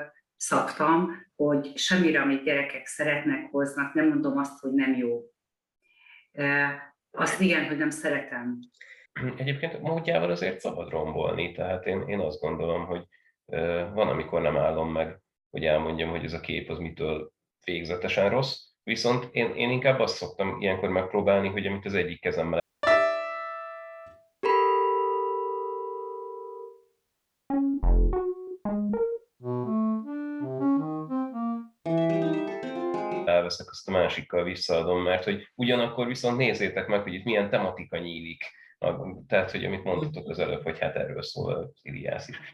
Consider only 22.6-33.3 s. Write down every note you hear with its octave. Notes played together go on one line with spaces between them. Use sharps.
D5 E5
G4 A4 A#4 B5
C#4
F1
F#4
G#3
A#4
B2
A3
D4
C3
C#4
D#3
C4
A#3
E3
E5
G3
D#4
E5
A4
C4
F4
G#3
F#3